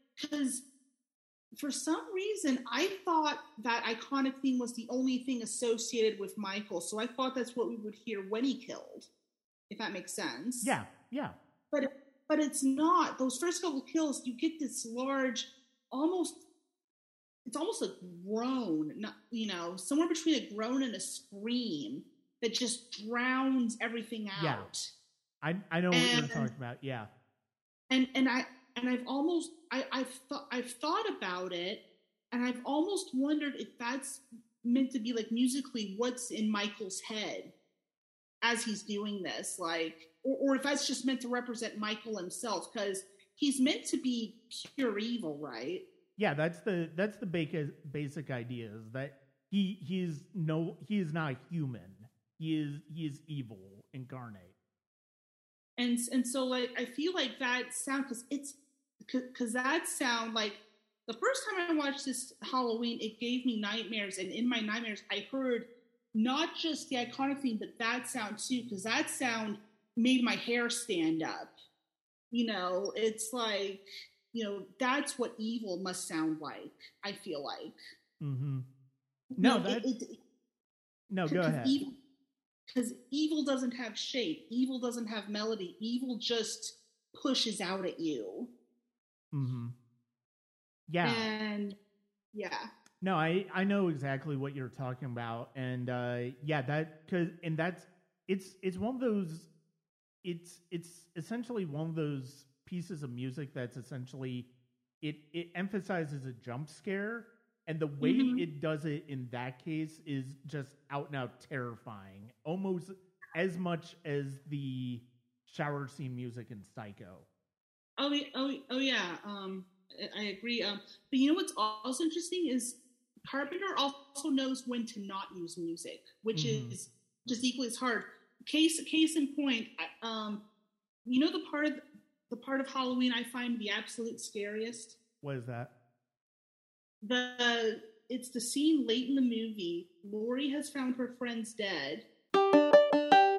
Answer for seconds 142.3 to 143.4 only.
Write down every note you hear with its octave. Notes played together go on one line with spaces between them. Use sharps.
G4
D4
D5
D4
G4